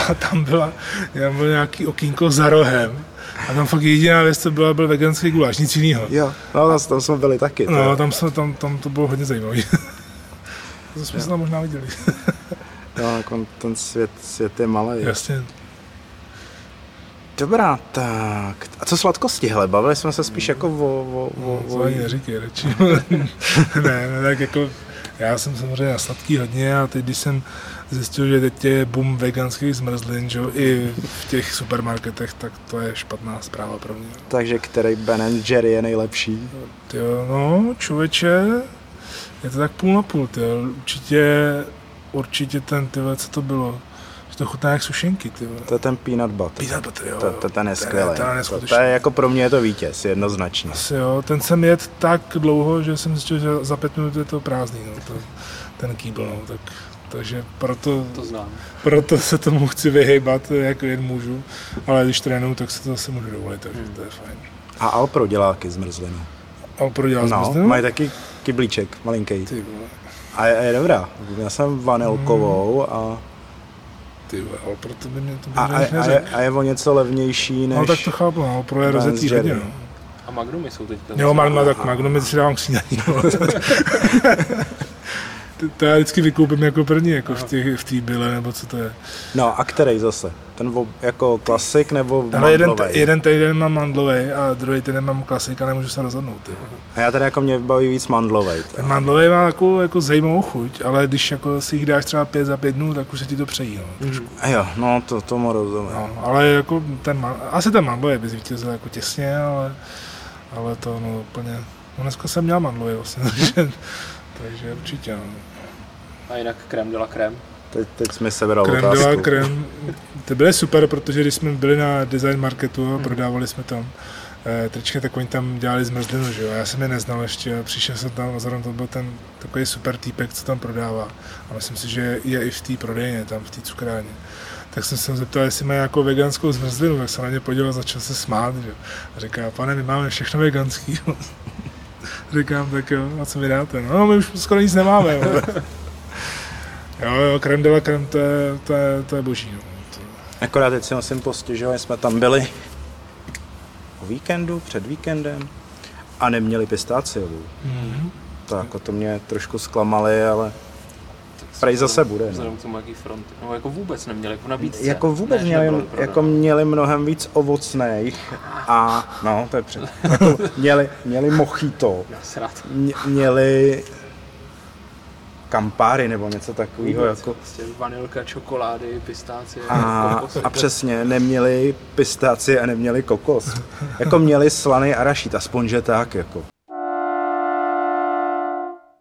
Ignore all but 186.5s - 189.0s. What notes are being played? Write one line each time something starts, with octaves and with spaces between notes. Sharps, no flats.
D4 F4 E5 F#5